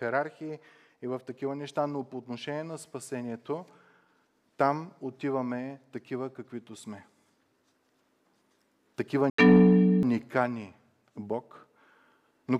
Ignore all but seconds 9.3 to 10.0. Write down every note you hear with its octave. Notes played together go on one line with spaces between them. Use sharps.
F#3 B3 D4 A4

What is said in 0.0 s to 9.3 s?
иерархии и в такива неща, но по отношение на спасението, там отиваме такива, каквито сме. Такива